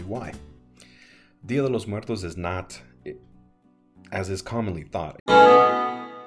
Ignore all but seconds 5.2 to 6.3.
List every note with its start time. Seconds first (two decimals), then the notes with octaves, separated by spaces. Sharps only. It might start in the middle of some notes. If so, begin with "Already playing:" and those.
5.28 B2 A3 C#4 E4
5.45 B3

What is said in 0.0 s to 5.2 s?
why. Dia de los Muertos is not, as is commonly thought,